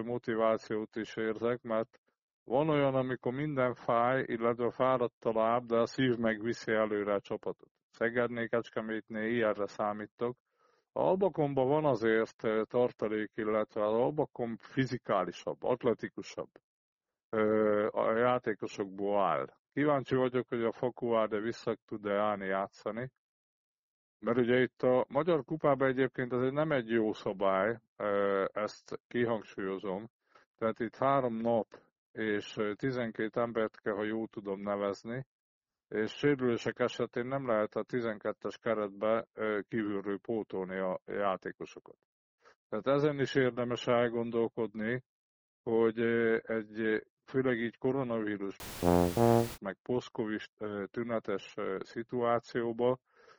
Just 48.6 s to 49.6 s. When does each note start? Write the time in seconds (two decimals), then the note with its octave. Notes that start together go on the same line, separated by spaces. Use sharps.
48.82 F2
49.16 A#2